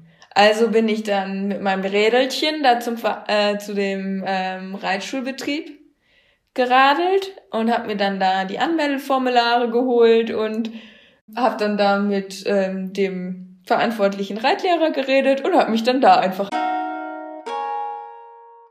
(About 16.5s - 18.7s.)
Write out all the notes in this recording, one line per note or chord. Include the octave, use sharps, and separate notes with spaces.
D#4 F#4 E5 F5
A#4 C#5 G#5